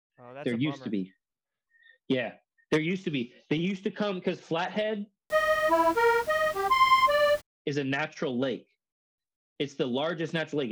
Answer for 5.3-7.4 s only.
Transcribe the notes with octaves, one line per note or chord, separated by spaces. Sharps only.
D#5
E4
A#4
D#5
G4
C6
D5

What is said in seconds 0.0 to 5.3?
Oh, that's there used to be. Yeah, there used to be. They used to come because Flathead